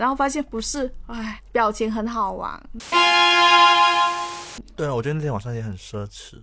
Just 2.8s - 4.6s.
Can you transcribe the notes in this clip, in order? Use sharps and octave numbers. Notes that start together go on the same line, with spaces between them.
F4 G#5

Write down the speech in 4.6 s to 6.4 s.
对啊，我觉得那天晚上也很奢侈。